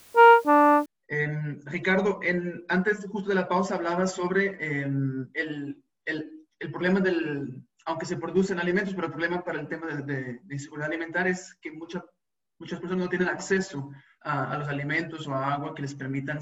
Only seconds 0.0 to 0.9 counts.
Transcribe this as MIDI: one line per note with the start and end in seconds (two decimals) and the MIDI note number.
0.17 0.35 70
0.47 0.78 62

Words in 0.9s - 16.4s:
Em, Ricardo, en, antes justo de la pausa hablabas sobre em, el, el, el, problema del, aunque se producen alimentos, pero el problema para el tema de, de, de inseguridad alimentaria es que mucha, muchas personas no tienen acceso a, a, los alimentos o a agua que les permitan